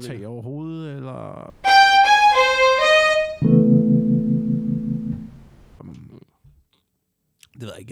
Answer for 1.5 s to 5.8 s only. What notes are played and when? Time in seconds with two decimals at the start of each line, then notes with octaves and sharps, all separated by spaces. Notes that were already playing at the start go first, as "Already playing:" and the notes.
1.66 G5
2.05 G#5
2.35 C5
2.80 D#5
3.42 C#3 E3 A3 B3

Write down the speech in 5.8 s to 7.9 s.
Um, det ved jeg ikke.